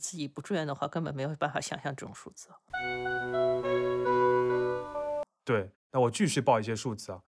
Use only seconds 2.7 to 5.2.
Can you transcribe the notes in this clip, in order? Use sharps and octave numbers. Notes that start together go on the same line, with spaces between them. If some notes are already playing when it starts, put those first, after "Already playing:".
B2 F#5
F#5
B2
E5
B2 C#5
B2 B4
D4 B4
D4